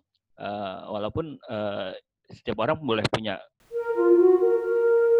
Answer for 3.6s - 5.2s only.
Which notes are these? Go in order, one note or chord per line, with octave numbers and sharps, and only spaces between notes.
A#4
F4
F4
F#4
A#4
A#4